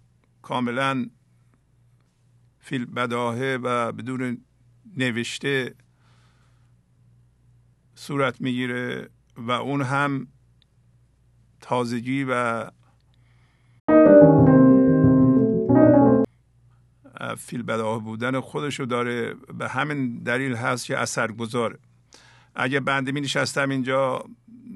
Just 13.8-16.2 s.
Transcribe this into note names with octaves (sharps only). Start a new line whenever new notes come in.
A#3 D#4
G3 D4
D#3 C#4
C3
C4
A#3
G3
D#3
C3
B2
A3
F#3
B2 C#4
D#4
D4
B2
C#4
A3 C4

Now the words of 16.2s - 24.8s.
فیل بداهه بودن خودشو داره. به همین دلیل هست که اثر گذاره اگه بنده می نشستم اینجا